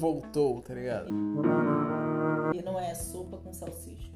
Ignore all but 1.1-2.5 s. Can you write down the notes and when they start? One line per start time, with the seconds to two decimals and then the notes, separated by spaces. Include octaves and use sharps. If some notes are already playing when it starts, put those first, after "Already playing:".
Already playing: G#2
1.33 D3
1.44 A#1 A#2 D#3
1.65 D3
1.87 D#3